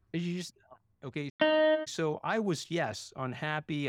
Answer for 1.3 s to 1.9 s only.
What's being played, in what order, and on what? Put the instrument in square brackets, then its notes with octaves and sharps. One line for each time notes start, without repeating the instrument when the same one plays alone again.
[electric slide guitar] D#4